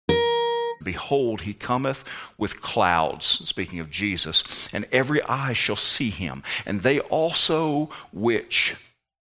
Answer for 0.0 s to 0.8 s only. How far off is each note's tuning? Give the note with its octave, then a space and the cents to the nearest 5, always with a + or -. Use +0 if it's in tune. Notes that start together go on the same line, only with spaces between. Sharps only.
A#4 +15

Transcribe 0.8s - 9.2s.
Behold, he cometh with clouds, speaking of Jesus, and every eye shall see him, and they also which